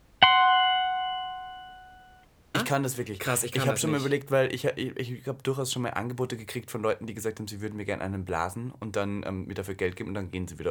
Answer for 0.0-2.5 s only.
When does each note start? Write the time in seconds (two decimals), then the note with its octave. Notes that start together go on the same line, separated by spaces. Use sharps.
0.23 F#5 C6